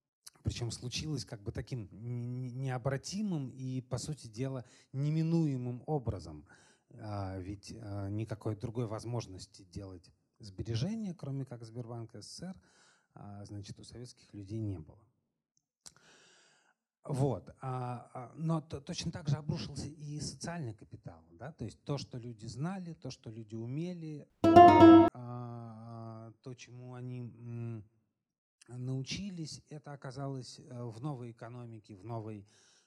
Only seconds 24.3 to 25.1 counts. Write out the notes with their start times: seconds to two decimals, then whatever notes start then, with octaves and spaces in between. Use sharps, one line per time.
24.44 E4
24.56 F4
24.68 D#4
24.80 E4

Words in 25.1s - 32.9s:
то, чему они научились, это оказалось э, в новой экономике, в новой